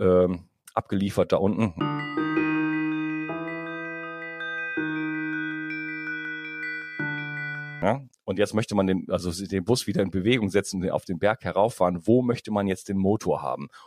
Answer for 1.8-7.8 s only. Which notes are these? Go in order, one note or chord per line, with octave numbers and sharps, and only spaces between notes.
D3 D#6
B6
D#3 G6
D#3 D#7
D#6
B6
G6
D#7
E3 D#6
B6
G6
D#7
D#6
B6
G6
D#7
D#3 F#6
D7
B6
F#6
F#6
D7
B6
F#6
F#6
D7
B6
F#6
D3 F#6
D7
B6
F#6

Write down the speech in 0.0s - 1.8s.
Äh, abgeliefert da unten.